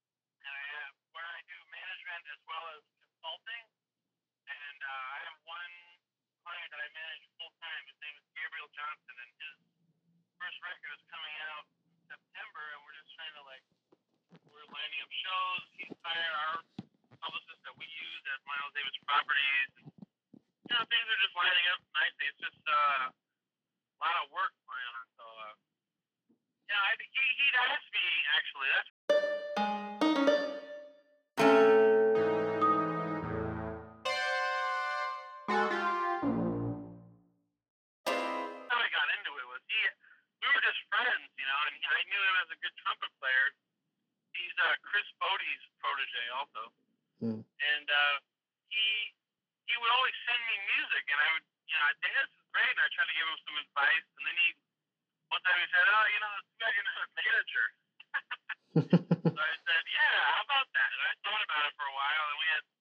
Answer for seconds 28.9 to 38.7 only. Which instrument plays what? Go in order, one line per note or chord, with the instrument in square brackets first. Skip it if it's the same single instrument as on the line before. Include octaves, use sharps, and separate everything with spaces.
[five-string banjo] D5
G#3
D#4
C#4
D5
[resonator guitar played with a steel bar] C3 A3 C#4
[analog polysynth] G#2 E3 D#4
[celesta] D#6
[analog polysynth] E2 A2
C5 D5 F#5 C6
G#3 F#4 A4
F4 G4
A#1
[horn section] C4 G#4 D#5 [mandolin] E4 F4 [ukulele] B4 C5 [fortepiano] D5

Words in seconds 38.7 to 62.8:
how I got into it. Was he? We were just friends, you know, and I knew him as a good trumpet player. He's uh, Chris Botti's protege, also, Hmm. and uh, he he would always send me music, and I would, you know, this is great, and I tried to give him some advice, and then he one time he said, "Oh, you know, it's got another manager." So I said, "Yeah, how about that?" And I thought about it for a while, and we had